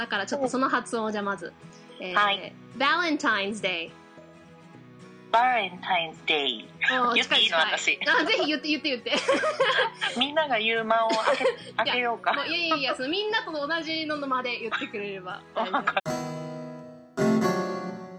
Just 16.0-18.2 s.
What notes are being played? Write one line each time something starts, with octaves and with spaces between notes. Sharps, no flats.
D#3 B3 E4
C3 D#3 F3 A3
F3 F#3 D4 C#5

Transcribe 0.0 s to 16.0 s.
だからちょっとその発音をじゃあまず。えーはい。Valentine's Day。バレンタインズデイ言っていいの？近い近い。あ、ぜひ言って言って言って。みんなが言う間を開け開けようか。いやいやいや、そのみんなと同じのまで言ってくれれば。分か夫。